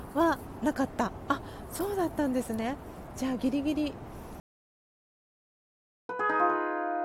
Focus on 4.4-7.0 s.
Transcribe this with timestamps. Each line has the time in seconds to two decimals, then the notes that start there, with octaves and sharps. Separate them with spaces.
6.09 B4
6.19 G#4
6.29 D#4
6.39 F4
6.50 B4